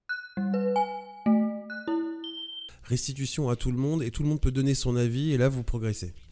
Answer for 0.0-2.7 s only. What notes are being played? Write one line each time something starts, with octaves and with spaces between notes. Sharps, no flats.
F#6
G3
B4
G#5
A3
F#6
E4
G7